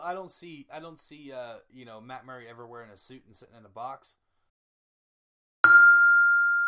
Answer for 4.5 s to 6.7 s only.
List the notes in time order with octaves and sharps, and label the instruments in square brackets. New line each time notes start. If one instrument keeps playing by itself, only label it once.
[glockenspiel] F6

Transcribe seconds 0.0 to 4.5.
I don't see. I don't see. Uh, you know, Matt Murray ever wearing a suit and sitting in a box.